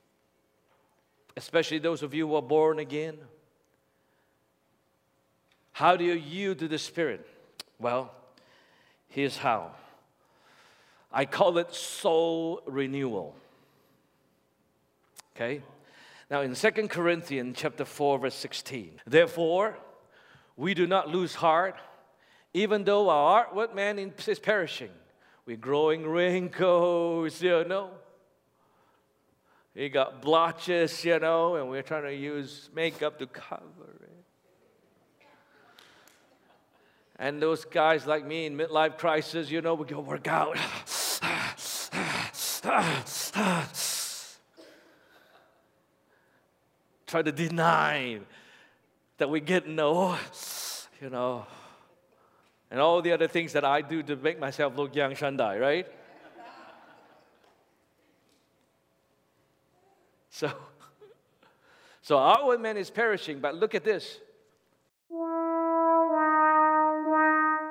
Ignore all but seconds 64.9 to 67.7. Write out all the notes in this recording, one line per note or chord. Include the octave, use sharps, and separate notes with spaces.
E4
D#4
D#4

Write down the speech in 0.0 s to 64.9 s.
Especially those of you who are born again how do you yield to the spirit well here's how I call it soul renewal. Okay? Now in Second Corinthians chapter 4 verse 16. Therefore, we do not lose heart even though our outward man is perishing. We're growing wrinkles, you know. You got blotches, you know, and we're trying to use makeup to cover it. And those guys like me in midlife crisis, you know, we go work out. Try to deny that we get no, you know, and all the other things that I do to make myself look young Shandai, right? So, so our man is perishing, but look at this